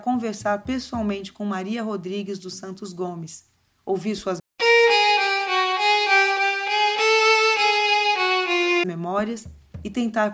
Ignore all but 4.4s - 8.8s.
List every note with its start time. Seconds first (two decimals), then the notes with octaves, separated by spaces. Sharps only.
4.60 A#4
4.89 G#4
5.19 G4
5.49 F#4
5.79 G#4
6.09 G4
6.39 G4
6.69 G#4
6.98 A4
7.58 G#4
8.18 F#4
8.48 F4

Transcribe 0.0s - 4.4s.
conversar pessoalmente com Maria Rodrigues dos Santos Gomes, ouvir suas